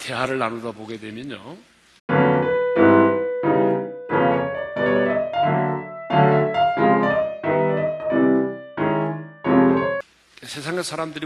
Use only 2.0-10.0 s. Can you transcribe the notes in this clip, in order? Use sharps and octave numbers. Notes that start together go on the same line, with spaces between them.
F2 D3 F#3 A#3 C#4 B4
B4
G#2 E3 G3 C4 E4 B4
C#3 E3 G3 B3 D#4
F2 C#3 F3 A#3 C#4 B4
C#5
D5
B2 G3 B3 D5
C#5
D5
E5
D#5
F5
D3 F#3 A#3 E5
D3 F#3 A3 C#4 F5
E5
F5
C#3 F3 G#3 C4 F5
D5
D#5
D#3 G3 B3 E5
D5
D#5
D#5
C3 E3 G3 D5
D#3 G#3 C#4 E4
F2 C3 F3 G#3 C#5
C5
C#5